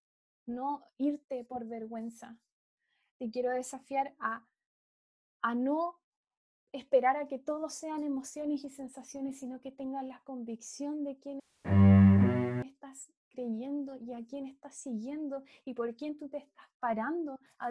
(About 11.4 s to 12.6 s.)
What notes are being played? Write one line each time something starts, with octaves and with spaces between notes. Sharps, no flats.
G2
B2